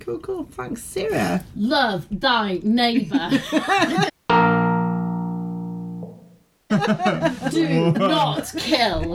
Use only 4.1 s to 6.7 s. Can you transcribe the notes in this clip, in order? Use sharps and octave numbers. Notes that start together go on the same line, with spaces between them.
A#1 A#3 A#4